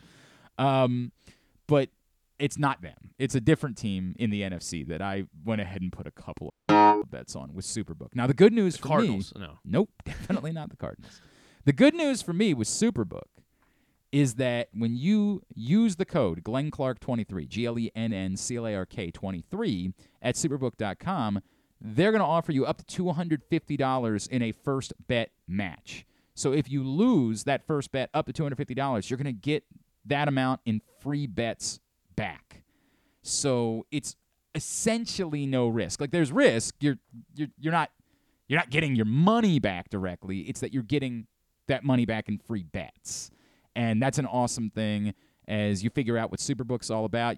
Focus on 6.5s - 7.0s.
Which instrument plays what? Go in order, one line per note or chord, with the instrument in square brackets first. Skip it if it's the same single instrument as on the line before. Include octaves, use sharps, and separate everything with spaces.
[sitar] G#2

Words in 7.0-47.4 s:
of bets on with Superbook. Now the good news for me Cardinals. No. Nope, definitely not the Cardinals. The good news for me with Superbook is that when you use the code Glenn Clark 23, G L E N N C L A R K 23 at superbook.com, they're going to offer you up to $250 in a first bet match. So if you lose that first bet up to $250, you're going to get that amount in free bets back. So it's essentially no risk. Like there's risk. You're you're you're not you're not getting your money back directly. It's that you're getting that money back in free bets. And that's an awesome thing as you figure out what Superbook's all about.